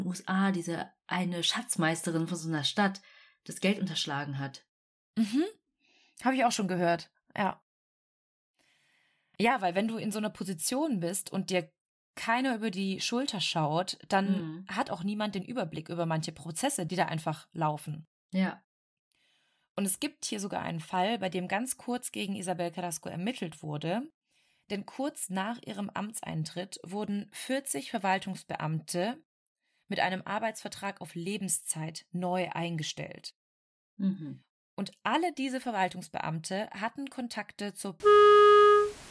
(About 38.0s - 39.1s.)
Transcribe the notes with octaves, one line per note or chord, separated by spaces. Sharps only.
G#4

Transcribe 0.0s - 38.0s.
den USA, diese eine Schatzmeisterin von so einer Stadt das Geld unterschlagen hat. Mhm. Habe ich auch schon gehört. Ja. Ja, weil wenn du in so einer Position bist und dir keiner über die Schulter schaut, dann mhm. hat auch niemand den Überblick über manche Prozesse, die da einfach laufen. Ja. Und es gibt hier sogar einen Fall, bei dem ganz kurz gegen Isabel Carrasco ermittelt wurde. Denn kurz nach ihrem Amtseintritt wurden 40 Verwaltungsbeamte mit einem Arbeitsvertrag auf Lebenszeit neu eingestellt. Mhm. Und alle diese Verwaltungsbeamte hatten Kontakte zur